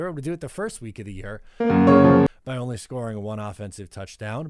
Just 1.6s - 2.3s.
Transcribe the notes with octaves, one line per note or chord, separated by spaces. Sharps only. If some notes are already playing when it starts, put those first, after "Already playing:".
Already playing: A#3
F#2
C#3 C#5
F3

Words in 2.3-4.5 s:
by only scoring one offensive touchdown.